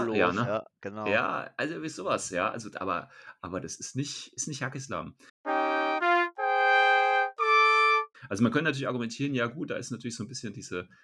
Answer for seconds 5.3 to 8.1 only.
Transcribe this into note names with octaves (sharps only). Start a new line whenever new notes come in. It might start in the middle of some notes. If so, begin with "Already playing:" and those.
C#4 D#4 G4 G5
F4
G#4 C5 G5
A4 D6